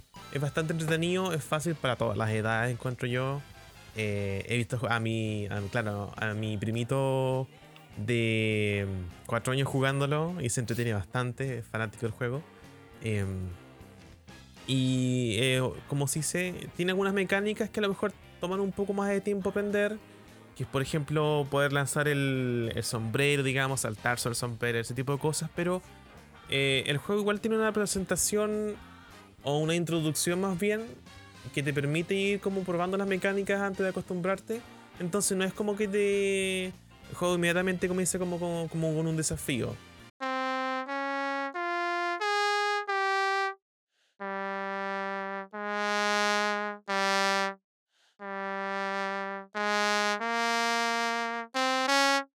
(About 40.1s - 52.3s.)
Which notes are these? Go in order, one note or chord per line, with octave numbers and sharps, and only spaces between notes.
C4
C#4
F4
G#4
G4
G3
G#3
G3
G3
G#3
A#3
C4
C#4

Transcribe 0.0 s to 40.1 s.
Es bastante entretenido, es fácil para todas las edades, encuentro yo. Eh, he visto a mi, a claro, a mi primito de 4 años jugándolo y se entretiene bastante, es fanático del juego. Y eh, como si se tiene algunas mecánicas que a lo mejor toman un poco más de tiempo aprender. Que es, por ejemplo, poder lanzar el, el sombrero, digamos, saltar sobre el sombrero, ese tipo de cosas. Pero eh, el juego igual tiene una presentación o una introducción más bien que te permite ir como probando las mecánicas antes de acostumbrarte. Entonces no es como que te... El juego inmediatamente comienza como, como, como con un desafío.